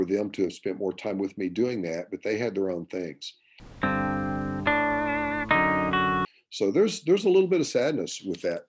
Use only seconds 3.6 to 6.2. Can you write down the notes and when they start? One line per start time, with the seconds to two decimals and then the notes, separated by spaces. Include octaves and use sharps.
3.83 G2 D3 C4
4.66 A2 D4
5.51 F#2 D3 D#4
5.93 F#4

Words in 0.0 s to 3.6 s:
them to have spent more time with me doing that, but they had their own things.